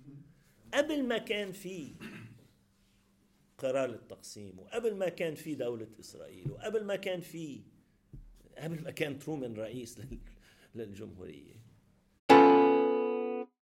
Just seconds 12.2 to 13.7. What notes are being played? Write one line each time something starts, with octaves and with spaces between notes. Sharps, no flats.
B3 C#4 F4 A4 B4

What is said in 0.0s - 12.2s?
قبل ما كان في قرار التقسيم وقبل ما كان في دولة إسرائيل وقبل ما كان في قبل ما كان ترومان رئيس للجمهورية.